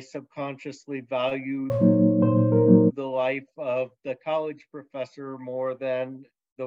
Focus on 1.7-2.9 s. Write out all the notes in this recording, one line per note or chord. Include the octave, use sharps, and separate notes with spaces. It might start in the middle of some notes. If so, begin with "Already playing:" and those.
Already playing: A#2 C5 C#5
F#3 A#3 D#4
A#2 C5
A#4
F#3 A#3 D#4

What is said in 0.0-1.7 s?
subconsciously value